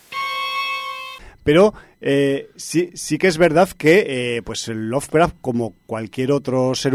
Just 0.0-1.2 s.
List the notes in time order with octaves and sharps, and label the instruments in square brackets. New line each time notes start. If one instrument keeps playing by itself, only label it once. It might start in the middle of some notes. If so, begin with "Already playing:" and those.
[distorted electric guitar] C5 [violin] C#6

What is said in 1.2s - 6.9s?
Pero eh, sí, sí que es verdad que eh, pues Lovecraft, como cualquier otro ser